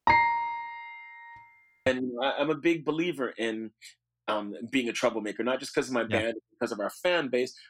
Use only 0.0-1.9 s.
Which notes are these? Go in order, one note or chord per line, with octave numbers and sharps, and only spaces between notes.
A#5 C7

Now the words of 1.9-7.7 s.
And I, am a big believer in um, being a troublemaker, not just because of my yeah. band, because of our fan base,